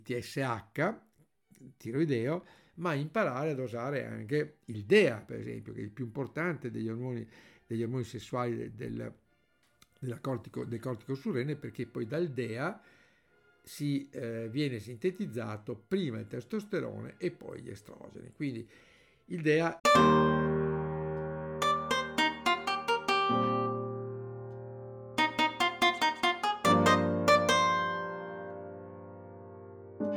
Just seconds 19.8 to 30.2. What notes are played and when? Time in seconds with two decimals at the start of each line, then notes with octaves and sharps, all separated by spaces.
19.85 D5
19.95 D#2 D#3 G3 A#3 C5
21.62 D5
21.91 C5
22.18 D#4
22.46 F4
22.67 G4
22.88 A#4
23.08 G4
23.29 A#2 G3 C4
25.18 D#4
25.39 D#4
25.60 F4
25.82 F4
26.02 D#4
26.23 F4
26.43 G#4
26.64 G2 F3 A#3 D4 D5
26.86 C5 D#5
27.28 D5
27.49 C5
30.00 G#3 D4